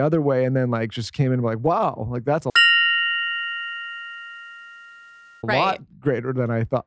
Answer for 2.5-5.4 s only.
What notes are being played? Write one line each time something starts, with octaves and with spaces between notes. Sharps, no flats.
F6 A#6 F7 F#7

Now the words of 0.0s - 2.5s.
other way and then like just came in and were like, wow, like that's a